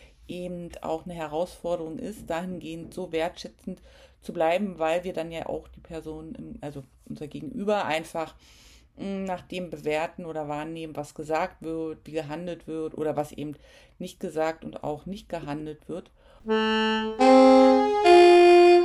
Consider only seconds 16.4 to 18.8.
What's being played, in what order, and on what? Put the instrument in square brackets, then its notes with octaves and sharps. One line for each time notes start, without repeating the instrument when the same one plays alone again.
[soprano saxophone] A3
[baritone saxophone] C4 [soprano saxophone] G#4
[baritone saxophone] F4